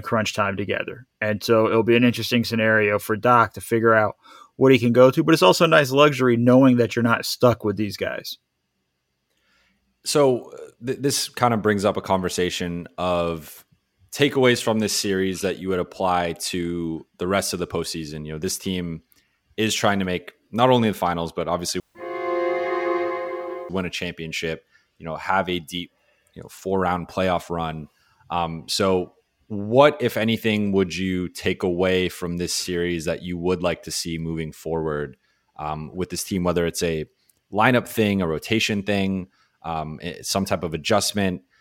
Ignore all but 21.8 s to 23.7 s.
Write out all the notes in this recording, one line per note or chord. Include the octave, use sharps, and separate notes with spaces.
F4 F#4 G#4 C5